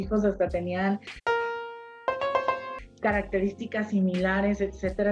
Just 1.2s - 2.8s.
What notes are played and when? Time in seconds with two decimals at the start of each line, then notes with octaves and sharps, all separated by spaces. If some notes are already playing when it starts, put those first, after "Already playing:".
1.27 A#4
2.08 C5
2.21 C#5
2.35 C5
2.48 C5